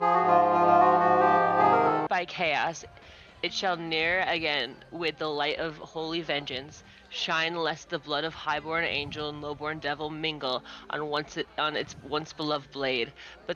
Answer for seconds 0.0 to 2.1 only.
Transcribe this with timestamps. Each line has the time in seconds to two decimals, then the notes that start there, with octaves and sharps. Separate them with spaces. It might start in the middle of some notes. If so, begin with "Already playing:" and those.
0.01 F3 G#4
0.14 F#4
0.21 G#2
0.28 F4
0.41 F3
0.54 F4
0.61 G#2
0.67 F4
0.80 F3 F#4
1.00 G#2 F#4
1.20 F3 G4
1.40 G#2
1.59 C3 G#4
1.73 A#4
1.79 D#3
1.86 A4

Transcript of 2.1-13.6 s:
by chaos, it shall ne'er again, with the light of holy vengeance, shine lest the blood of highborn angel and lowborn devil mingle on once it, on its once beloved blade. But